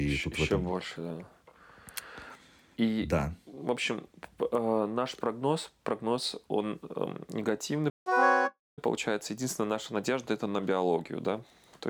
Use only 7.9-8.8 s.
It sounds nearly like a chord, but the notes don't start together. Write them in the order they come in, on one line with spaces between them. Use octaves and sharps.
F#4 B4 C4 C#5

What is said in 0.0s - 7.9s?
И еще, тут еще этом... больше, да. И, да. В общем, э, наш прогноз, прогноз, он эм, негативный,